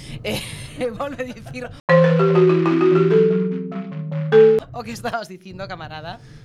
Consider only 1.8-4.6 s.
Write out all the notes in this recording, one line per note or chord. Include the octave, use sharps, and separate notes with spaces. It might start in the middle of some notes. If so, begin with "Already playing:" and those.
E3 C5
B4
E3
G4
E3 F#4
E3 E4
E4
C4
F#4
E3 G4
F#3 A4
F#3
C4
G3
D#3
D#3
A3 A4